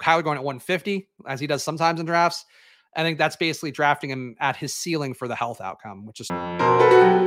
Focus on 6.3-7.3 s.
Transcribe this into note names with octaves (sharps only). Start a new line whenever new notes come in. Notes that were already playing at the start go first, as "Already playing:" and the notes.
Already playing: F2
B2 A#4 C5
A4 B4
F#4
F#3 G4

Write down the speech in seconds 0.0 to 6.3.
Kyler going at 150, as he does sometimes in drafts. I think that's basically drafting him at his ceiling for the health outcome, which is